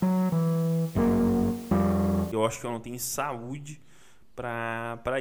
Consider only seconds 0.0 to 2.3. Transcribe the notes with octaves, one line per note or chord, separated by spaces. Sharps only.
F#3
E3
G1 F#2 C3 A#3
F2 F3 G3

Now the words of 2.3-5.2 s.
eu acho que eu não tenho saúde para